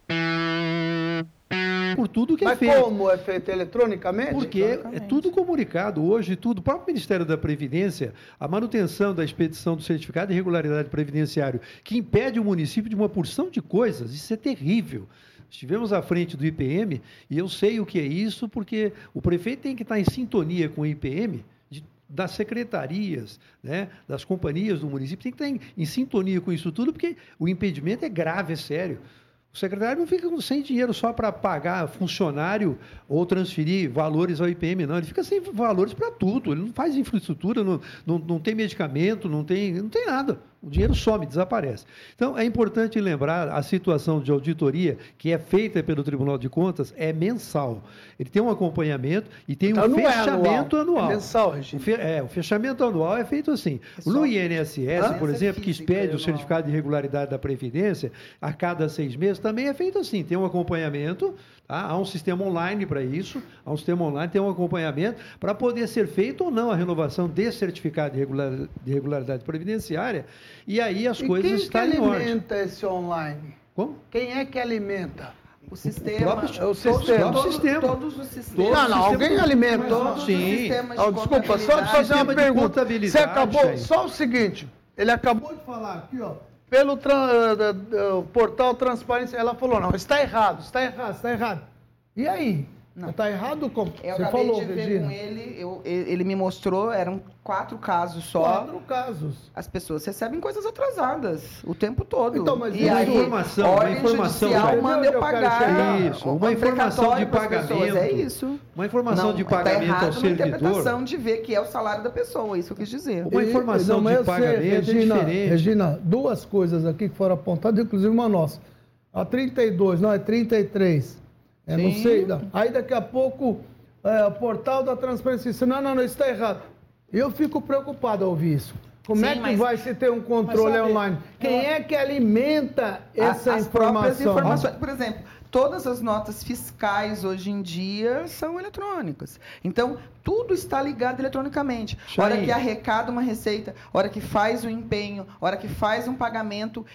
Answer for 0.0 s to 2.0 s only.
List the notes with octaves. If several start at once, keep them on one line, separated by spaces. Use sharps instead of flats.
E3
F#3